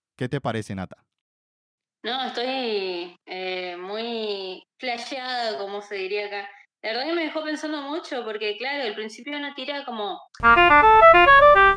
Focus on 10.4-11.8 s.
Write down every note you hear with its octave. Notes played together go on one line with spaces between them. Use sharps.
A#3
F4
D4
A4
E5
F4
C#5
D5
G4